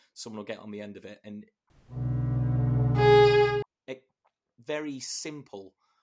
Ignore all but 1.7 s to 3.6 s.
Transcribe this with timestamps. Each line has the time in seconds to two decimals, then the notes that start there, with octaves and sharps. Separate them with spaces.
1.91 B1 D3
2.97 G#4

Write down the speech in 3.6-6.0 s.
it, very simple